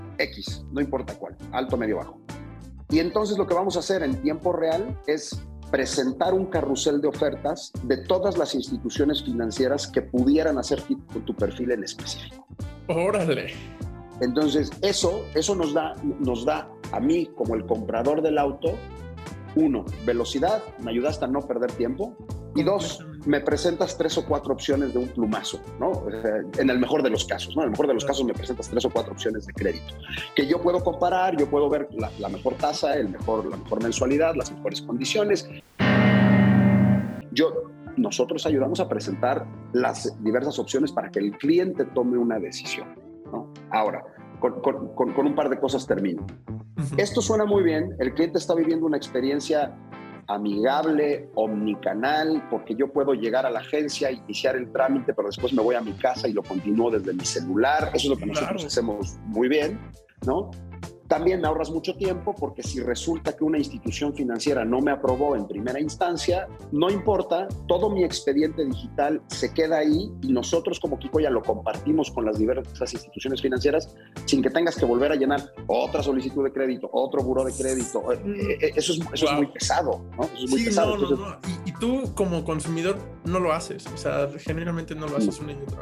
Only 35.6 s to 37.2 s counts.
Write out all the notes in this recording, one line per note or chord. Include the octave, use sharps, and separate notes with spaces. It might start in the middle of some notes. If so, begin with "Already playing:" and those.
G2 B2 G#3 A#3 C4